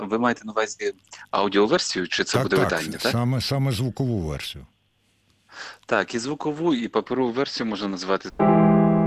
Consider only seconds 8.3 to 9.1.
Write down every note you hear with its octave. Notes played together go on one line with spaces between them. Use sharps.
E3 G#3 E4 G4 C5